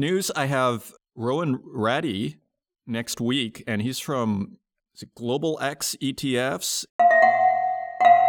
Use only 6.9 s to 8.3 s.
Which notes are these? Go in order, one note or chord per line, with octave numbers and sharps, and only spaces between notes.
F5
E5
F#5
F#5
F5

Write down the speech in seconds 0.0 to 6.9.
news. I have Rowan Ratty next week, and he's from Global X ETFs,